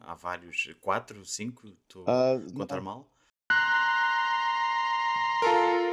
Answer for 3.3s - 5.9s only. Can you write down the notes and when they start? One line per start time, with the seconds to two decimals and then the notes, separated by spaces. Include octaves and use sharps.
3.50 A#5 C6 F#6
5.42 F4 A4 A#4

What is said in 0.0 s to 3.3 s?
há vários, quatro, cinco, estou a contar mal?